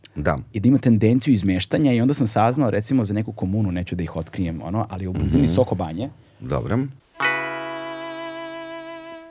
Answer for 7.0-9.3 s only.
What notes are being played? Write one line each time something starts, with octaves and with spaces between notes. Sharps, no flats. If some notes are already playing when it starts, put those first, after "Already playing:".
C#3 E4 F#4 B4